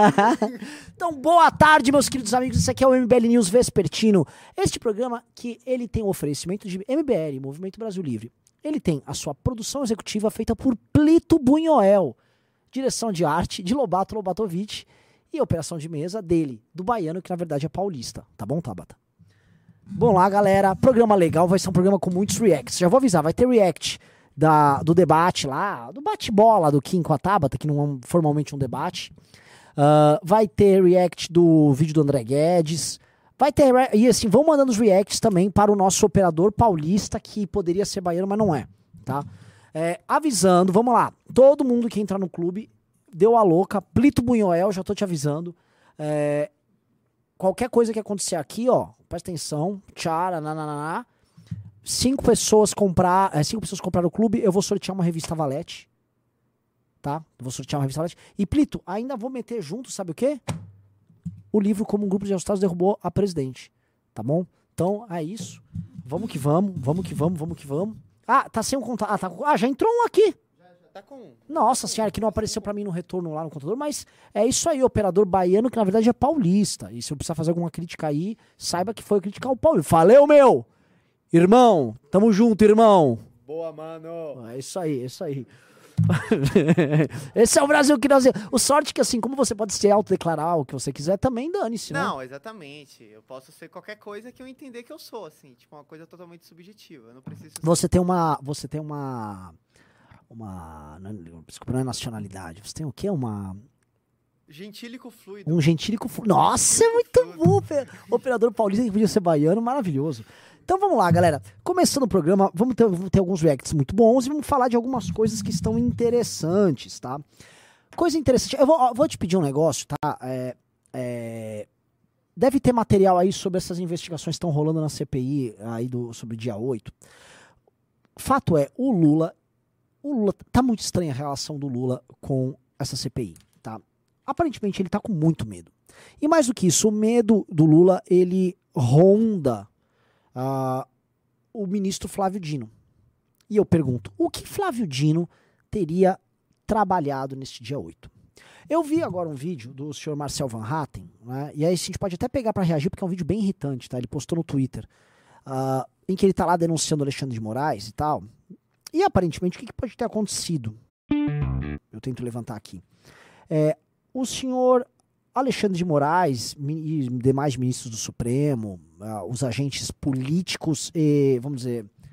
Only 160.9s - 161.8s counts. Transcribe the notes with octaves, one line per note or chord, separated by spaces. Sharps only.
D4
D3
C2
D2